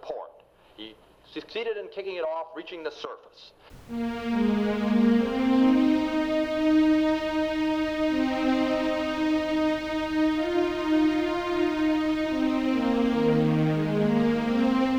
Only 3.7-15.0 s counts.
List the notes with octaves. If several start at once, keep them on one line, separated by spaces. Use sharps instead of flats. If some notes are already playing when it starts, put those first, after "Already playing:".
A#3
G#3
A#3
C4
D#4
D#4
C4
D#4
D#4
D#4
D#4
D#4
F4
D#4
F4
D#4
D#4
C4
A#3
D#3
D#3
G#3
A#3
C4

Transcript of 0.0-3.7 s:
port. He succeeded in kicking it off, reaching the surface.